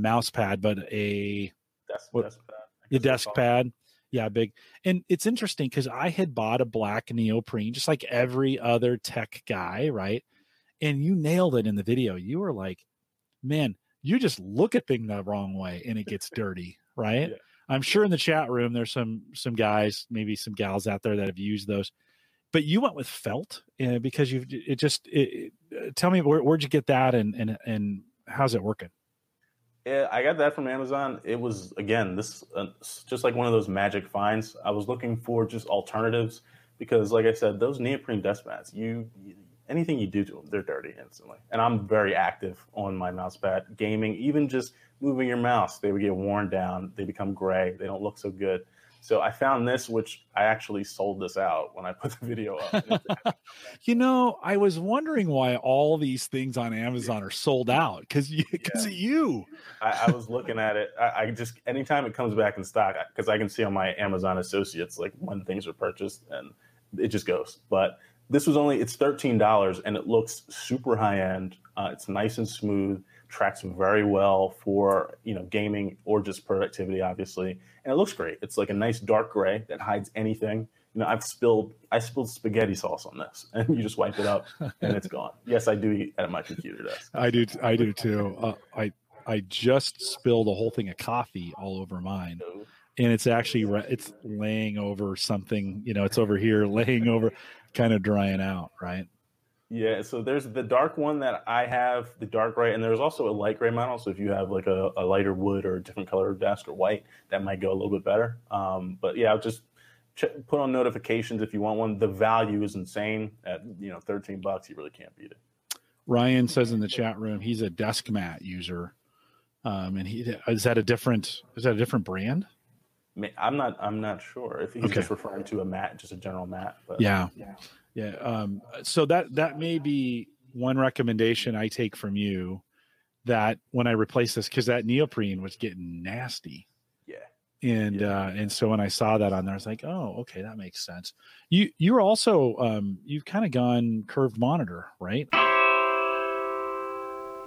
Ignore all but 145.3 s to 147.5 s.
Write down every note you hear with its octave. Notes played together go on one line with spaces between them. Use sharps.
E4 G4 C5 C#5